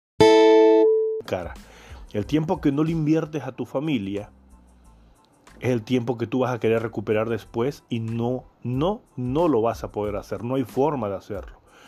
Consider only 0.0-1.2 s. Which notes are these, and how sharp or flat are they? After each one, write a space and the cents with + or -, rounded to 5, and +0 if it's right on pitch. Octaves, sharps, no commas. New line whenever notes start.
E4 -10 A4 +0